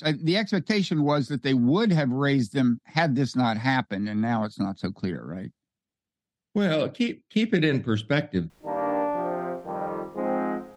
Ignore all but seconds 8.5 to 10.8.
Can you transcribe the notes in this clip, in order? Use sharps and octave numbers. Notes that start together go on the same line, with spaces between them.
G2 D#3 A#3 D4
C3 F3 C4
F2 D#3 G3
G#2 F3 G#3 C4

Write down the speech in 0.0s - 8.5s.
Uh, the expectation was that they would have raised them had this not happened, and now it's not so clear, right? Well, keep keep it in perspective.